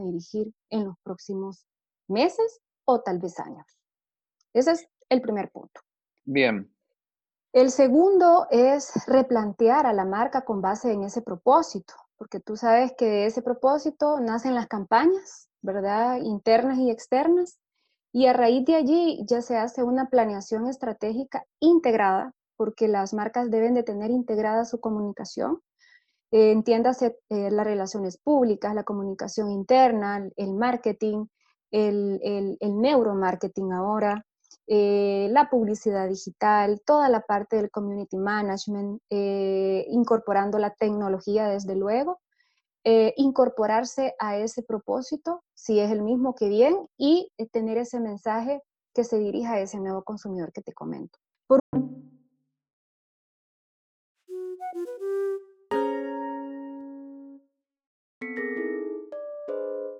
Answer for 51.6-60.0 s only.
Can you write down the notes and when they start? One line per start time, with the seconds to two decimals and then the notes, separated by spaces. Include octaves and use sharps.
51.73 D3 B3 C4
54.29 F#4
54.60 F#5
54.74 F4
54.86 B4
54.99 G4
55.71 C#4 G#4 A#4 C5 A#5
58.21 B3 C4 A4 B6 C#7
58.36 C4 G#4 A#4 A#6 C#7
58.56 D#4 E4 G#4 A4
59.12 D5
59.48 D4 G#4 B4 C5 D#5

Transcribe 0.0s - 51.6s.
dirigir en los próximos meses o tal vez años. Ese es el primer punto. Bien. El segundo es replantear a la marca con base en ese propósito, porque tú sabes que de ese propósito nacen las campañas, ¿verdad? Internas y externas. Y a raíz de allí ya se hace una planeación estratégica integrada, porque las marcas deben de tener integrada su comunicación. Eh, entiéndase eh, las relaciones públicas, la comunicación interna, el marketing, el, neuromarketing ahora, eh, la publicidad digital, toda la parte del community management, incorporando la tecnología desde luego, eh, incorporarse a ese propósito, si es el mismo que bien, y eh, tener ese mensaje que se dirija a ese nuevo consumidor que te comento. Por